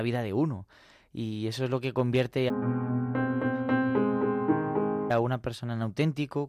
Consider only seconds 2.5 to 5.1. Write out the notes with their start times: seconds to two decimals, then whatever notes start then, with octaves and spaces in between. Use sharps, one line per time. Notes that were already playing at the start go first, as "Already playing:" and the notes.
Already playing: B2 G#3 C4
2.62 B2
2.88 B2
3.15 C4
3.41 C4
3.69 C4
3.95 G#3
4.21 G#3
4.48 D#3
4.75 G#3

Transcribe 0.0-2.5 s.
vida de uno. Y eso es lo que convierte